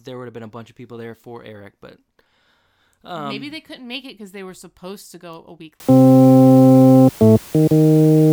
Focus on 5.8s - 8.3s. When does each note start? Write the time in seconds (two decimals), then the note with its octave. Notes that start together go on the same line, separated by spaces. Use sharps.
5.88 C3 C4
7.21 A2 A3
7.55 D#3
7.71 D#3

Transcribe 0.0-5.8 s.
that there would have been a bunch of people there for Eric, but Um, Maybe they couldn't make it because they were supposed to go a week